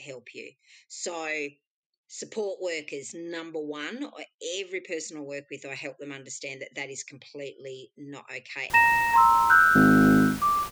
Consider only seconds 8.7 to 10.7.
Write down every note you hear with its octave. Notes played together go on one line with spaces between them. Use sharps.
A#5 A#6 E7
A#5 C6 E6
E6 F#6 G6
G#1
D6